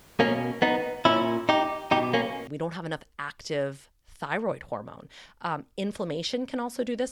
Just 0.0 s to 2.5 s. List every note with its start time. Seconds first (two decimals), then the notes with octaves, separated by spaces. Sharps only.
0.19 B2 A#3 C#4
0.62 B3 D#4
1.05 A#2 C#4 E4
1.49 D#4 G4
1.91 B2 D#4 G4
2.14 A#3 C#4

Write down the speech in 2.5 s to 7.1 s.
We don't have enough active thyroid hormone. Um, inflammation can also do this.